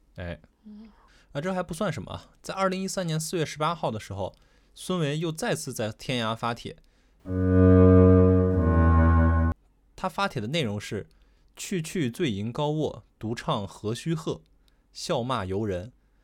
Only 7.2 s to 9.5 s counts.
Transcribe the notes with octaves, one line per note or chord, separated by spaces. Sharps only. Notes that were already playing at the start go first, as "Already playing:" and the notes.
F#2
E2